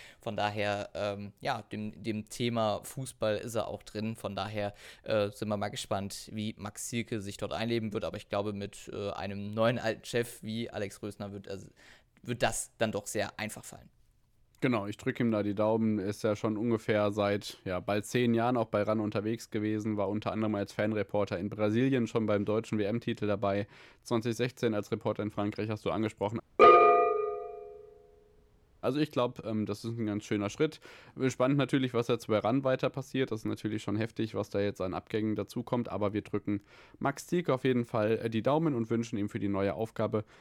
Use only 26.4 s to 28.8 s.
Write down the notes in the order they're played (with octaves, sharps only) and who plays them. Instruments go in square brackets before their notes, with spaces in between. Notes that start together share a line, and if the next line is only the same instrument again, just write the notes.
[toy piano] G#4 A4 B4 F5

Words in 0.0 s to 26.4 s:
Von daher, ähm, ja, dem, dem Thema Fußball ist er auch drin. Von daher äh, sind wir mal gespannt, wie Max Zielke sich dort einleben wird. Aber ich glaube, mit äh, einem neuen alten Chef wie Alex Rösner wird, also, wird das dann doch sehr einfach fallen. Genau, ich drücke ihm da die Daumen. Ist ja schon ungefähr seit ja, bald zehn Jahren auch bei RAN unterwegs gewesen, war unter anderem als Fanreporter in Brasilien schon beim deutschen WM-Titel dabei. 2016 als Reporter in Frankreich hast du angesprochen.